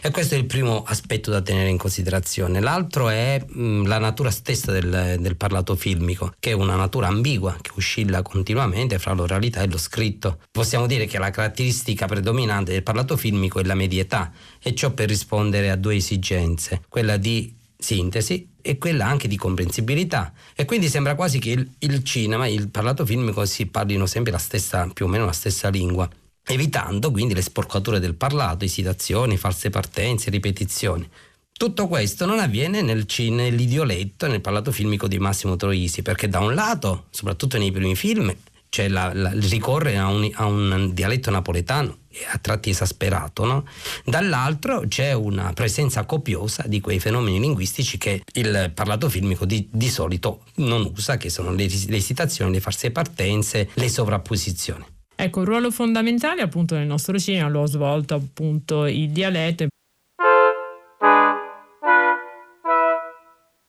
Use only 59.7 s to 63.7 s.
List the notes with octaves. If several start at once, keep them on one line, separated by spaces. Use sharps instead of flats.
F4 A4 C5
G#3 D4 G#4 B4
D4 F4 B4
E4 B4 E5